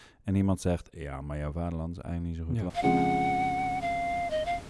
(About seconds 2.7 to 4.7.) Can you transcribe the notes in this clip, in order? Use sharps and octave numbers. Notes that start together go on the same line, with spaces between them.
F5
F2 C#3 F3 G#3 F#5
F5
D#5
F5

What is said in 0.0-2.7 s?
En iemand zegt, ja, maar jouw vaderland is eigenlijk niet zo goed Ja.